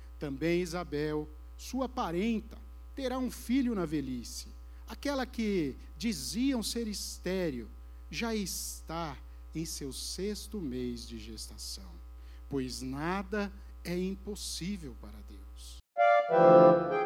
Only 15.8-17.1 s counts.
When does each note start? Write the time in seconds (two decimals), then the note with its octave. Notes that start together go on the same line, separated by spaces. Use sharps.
15.98 D5 F5
16.31 D2 E3 F3 G4 B4 E5
16.90 G#4 G5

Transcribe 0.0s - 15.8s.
Também Isabel, sua parenta, terá um filho na velhice. Aquela que diziam ser estéril, já está em seu sexto mês de gestação, pois nada é impossível para Deus.